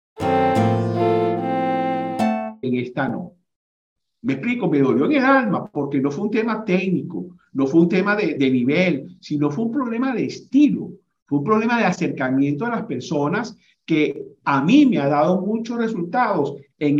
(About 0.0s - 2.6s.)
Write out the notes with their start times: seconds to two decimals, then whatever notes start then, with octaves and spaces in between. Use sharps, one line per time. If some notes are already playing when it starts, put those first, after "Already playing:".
0.20 F#2 D#3 F#3 C4 A4
0.55 A2 F3 A#3
0.96 F4 A4
1.40 C4
2.19 A3 F#5 A5